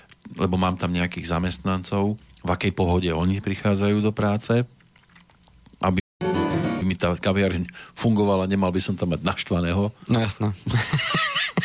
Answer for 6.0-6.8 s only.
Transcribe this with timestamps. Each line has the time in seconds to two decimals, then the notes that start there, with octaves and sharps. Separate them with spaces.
6.21 F#3 A#3 A4
6.33 F#3 B3 D4 E4 A#4
6.49 A2 D3 F3 E4
6.63 A#3 D#4 C#5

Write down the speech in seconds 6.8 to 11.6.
mi tá kaviareň fungovala, nemal by som tam mať naštvaného. No jasno.